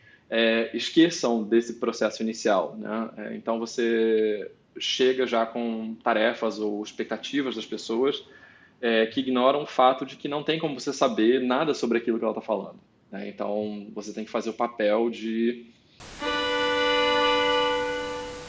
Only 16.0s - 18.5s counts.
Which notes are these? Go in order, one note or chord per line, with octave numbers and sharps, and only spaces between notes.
D4 B4